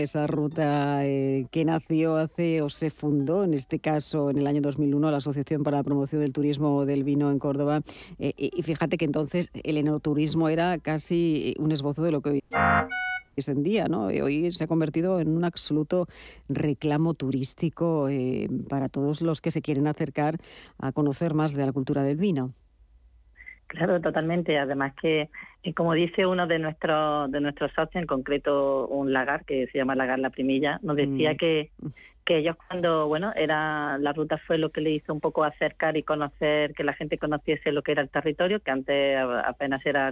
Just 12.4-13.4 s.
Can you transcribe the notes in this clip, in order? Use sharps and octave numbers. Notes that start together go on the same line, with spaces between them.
F2 D#3 G#3 C4 F5
F#5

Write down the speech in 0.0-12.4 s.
Esa ruta eh, que nació hace o se fundó, en este caso, en el año 2001, la Asociación para la Promoción del Turismo del Vino en Córdoba. Eh, y fíjate que entonces el enoturismo era casi un esbozo de lo que hoy